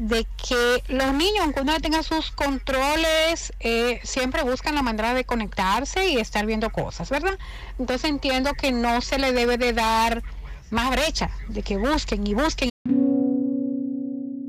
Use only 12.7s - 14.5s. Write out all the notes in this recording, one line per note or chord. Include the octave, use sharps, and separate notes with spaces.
B3 C#4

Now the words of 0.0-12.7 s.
de que los niños, aunque uno tenga sus controles, eh, siempre buscan la manera de conectarse y estar viendo cosas, ¿verdad? Entonces entiendo que no se le debe de dar más brecha, de que busquen y busquen